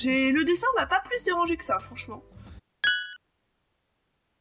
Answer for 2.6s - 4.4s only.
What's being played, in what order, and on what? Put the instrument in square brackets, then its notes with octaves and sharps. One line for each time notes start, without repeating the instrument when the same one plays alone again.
[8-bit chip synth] F#6 G#6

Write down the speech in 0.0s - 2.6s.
J'ai le dessin m'a pas plus dérangé que ça, franchement.